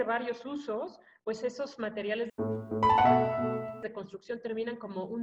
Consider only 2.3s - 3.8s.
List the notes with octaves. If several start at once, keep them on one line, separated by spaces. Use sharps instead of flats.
A2 A3
A2 A3
B5
A5
F#5
B2 A3 E5
B2
A3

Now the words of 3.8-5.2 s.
de construcción terminan como un